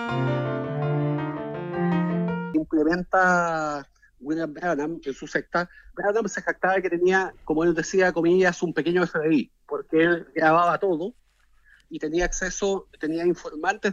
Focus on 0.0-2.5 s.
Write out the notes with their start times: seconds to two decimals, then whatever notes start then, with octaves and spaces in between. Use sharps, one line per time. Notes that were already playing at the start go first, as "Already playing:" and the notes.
Already playing: A#3
0.09 C3 F4
0.27 D4
0.45 A3
0.64 D3 A3
0.82 F4
1.01 D4
1.18 D#4
1.36 A3
1.54 F3
1.73 F3 G4
1.92 D#4
2.10 A3
2.28 A#4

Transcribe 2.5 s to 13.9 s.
implementa William Branham en su secta. Branham se jactaba de que tenía, como él decía, comillas, un pequeño FBI, porque él grababa todo y tenía acceso, tenía informantes